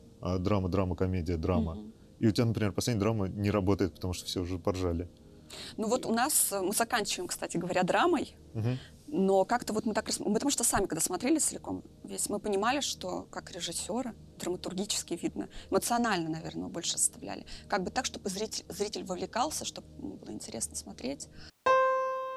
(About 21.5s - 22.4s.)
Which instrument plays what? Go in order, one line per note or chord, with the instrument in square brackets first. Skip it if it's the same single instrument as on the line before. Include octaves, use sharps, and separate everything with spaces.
[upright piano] C5